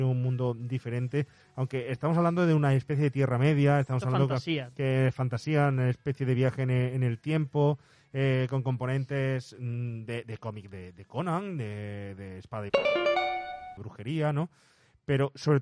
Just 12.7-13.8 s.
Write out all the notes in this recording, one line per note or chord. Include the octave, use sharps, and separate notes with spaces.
C#5
D5
F4
D5
F#5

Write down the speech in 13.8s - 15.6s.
brujería, ¿no? Pero sobre